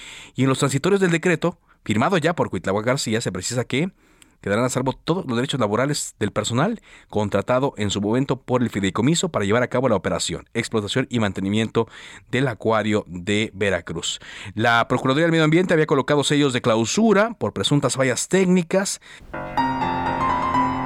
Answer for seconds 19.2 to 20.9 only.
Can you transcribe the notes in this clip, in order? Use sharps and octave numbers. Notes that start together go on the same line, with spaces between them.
F#1
C3 A#5
F2 A5
F#1 A#5
C6
F#1 B5
C6
C3 B5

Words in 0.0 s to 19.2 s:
Y en los transitorios del decreto, firmado ya por Cuitlagua García, se precisa que quedarán a salvo todos los derechos laborales del personal contratado en su momento por el fideicomiso para llevar a cabo la operación, explotación y mantenimiento del acuario de Veracruz. La Procuraduría del Medio Ambiente había colocado sellos de clausura por presuntas fallas técnicas.